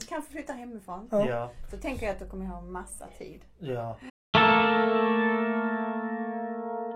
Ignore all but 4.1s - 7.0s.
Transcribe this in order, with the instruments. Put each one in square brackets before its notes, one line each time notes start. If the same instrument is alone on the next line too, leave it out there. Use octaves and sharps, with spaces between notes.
[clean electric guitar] A3 A#3 A4